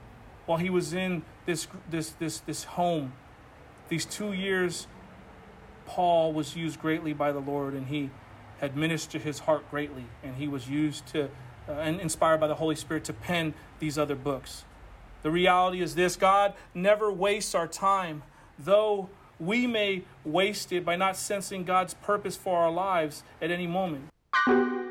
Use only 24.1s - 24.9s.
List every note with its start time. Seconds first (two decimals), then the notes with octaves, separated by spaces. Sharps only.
24.33 C6 D6 F#6 G6 A#6
24.47 B3 F#4 G4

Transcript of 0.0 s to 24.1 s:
while he was in this, this, this, this home. These two years, Paul was used greatly by the Lord, and he had ministered his heart greatly, and he was used to uh, and inspired by the Holy Spirit to pen these other books. The reality is this God never wastes our time, though we may waste it by not sensing God's purpose for our lives at any moment.